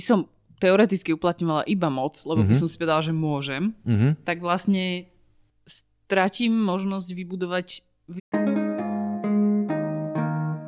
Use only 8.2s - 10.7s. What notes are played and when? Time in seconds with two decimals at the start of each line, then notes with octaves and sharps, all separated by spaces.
8.34 G#3 D#4
8.47 C#4
8.56 D#4
8.78 G#2 F4
9.24 G#3
9.69 D#2 D#4
10.15 D#3 A#3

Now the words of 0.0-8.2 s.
som teoreticky uplatňovala iba moc, lebo mm-hmm. by mhm. som si povedala, že môžem, mm-hmm. tak vlastne stratím možnosť vybudovať v